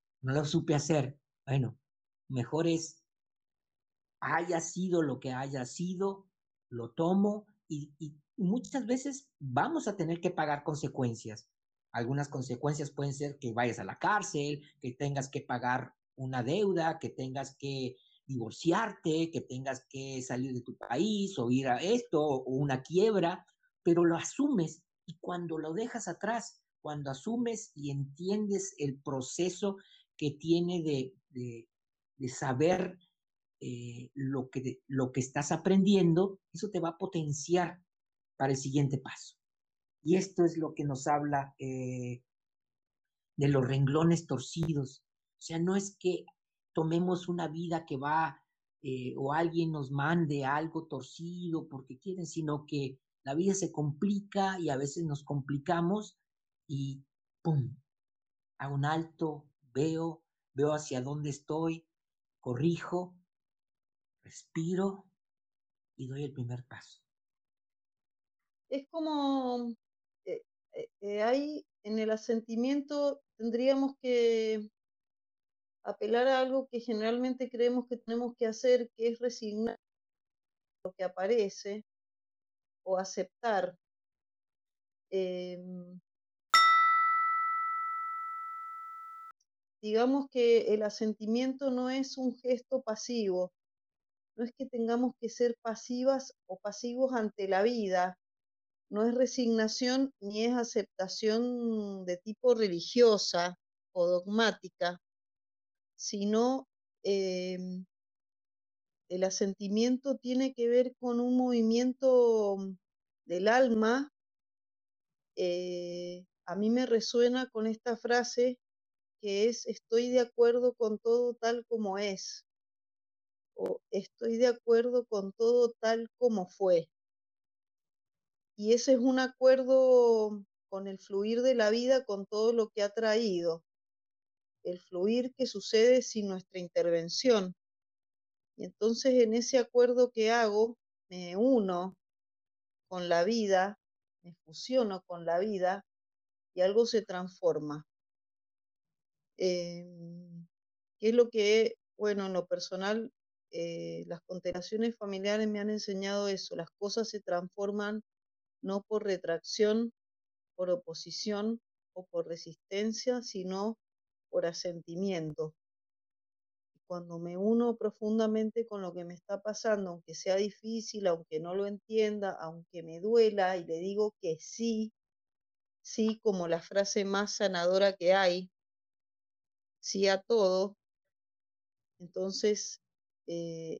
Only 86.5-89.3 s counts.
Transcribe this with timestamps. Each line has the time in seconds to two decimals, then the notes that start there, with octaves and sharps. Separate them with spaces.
86.54 E6 B6